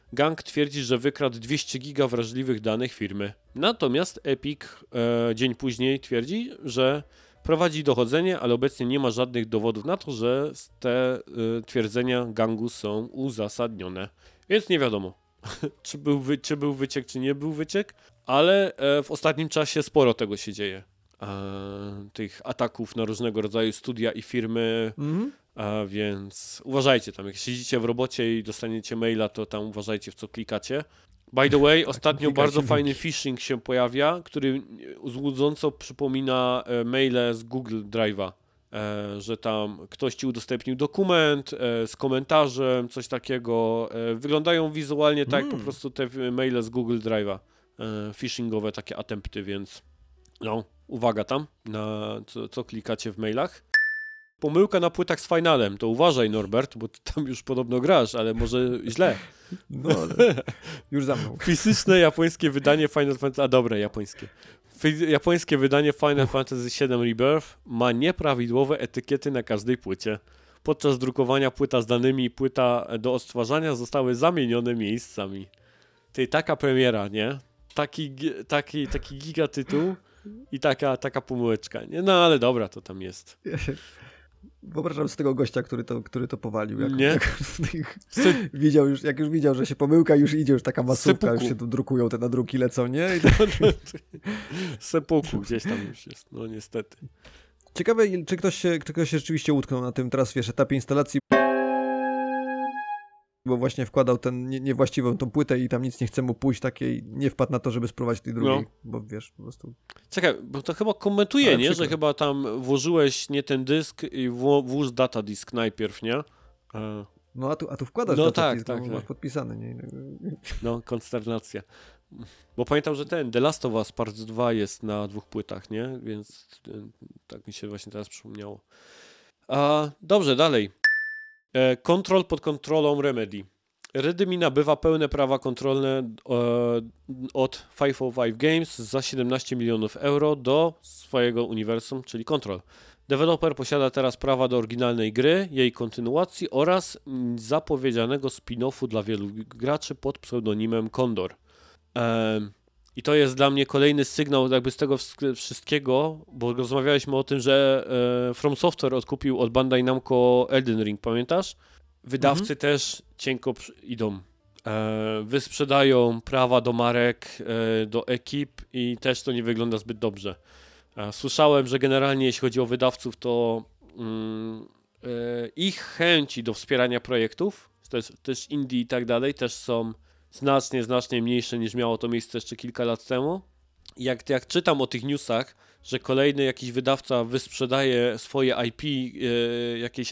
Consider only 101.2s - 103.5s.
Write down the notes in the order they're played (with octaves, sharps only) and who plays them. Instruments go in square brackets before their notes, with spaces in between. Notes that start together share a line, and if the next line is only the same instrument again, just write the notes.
[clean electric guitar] C4 [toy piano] G4 C#5 E5 [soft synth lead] G#5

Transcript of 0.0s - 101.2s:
Gang twierdzi, że wykradł 200 giga wrażliwych danych firmy. Natomiast Epic e, dzień później twierdzi, że prowadzi dochodzenie, ale obecnie nie ma żadnych dowodów na to, że te e, twierdzenia gangu są uzasadnione. Więc nie wiadomo, czy był, wy, czy był wyciek, czy nie był wyciek, ale e, w ostatnim czasie sporo tego się dzieje. E, tych ataków na różnego rodzaju studia i firmy, Mhm. a więc uważajcie tam, jak siedzicie w robocie i dostaniecie maila, to tam uważajcie w co klikacie. By the way, ostatnio bardzo fajny phishing się pojawia, który złudząco przypomina e, maile z Google Drive'a. E, że tam ktoś ci udostępnił dokument e, z komentarzem, coś takiego. Wyglądają wizualnie tak po Mm. prostu te maile z Google Drive'a. phishingowe takie attempty, więc no, uwaga tam, na co, co klikacie w mailach. Pomyłka na płytach z finalem, to uważaj Norbert, bo ty tam już podobno grasz, ale może źle. No, ale już za mną. Fizyczne japońskie wydanie Final Fantasy, a dobre japońskie. Japońskie wydanie Final Fantasy VII Rebirth ma nieprawidłowe etykiety na każdej płycie. Podczas drukowania płyta z danymi i płyta do odtwarzania zostały zamienione miejscami. Tej taka premiera, nie? Taki, taki, taki giga tytuł i taka, taka pomyłeczka, nie? No ale dobra, to tam jest. Wyobrażam z tego gościa, który to, który to powalił. Jak, Nie? Jak, Se- widział już, jak już widział, że się pomyłka, już idzie już taka masówka, Sepuku. już się tu drukują te nadruki lecą, nie? I tak. Sepuku gdzieś tam już jest, no niestety. Ciekawe, czy ktoś, się, czy ktoś się rzeczywiście utknął na tym teraz, wiesz, etapie instalacji,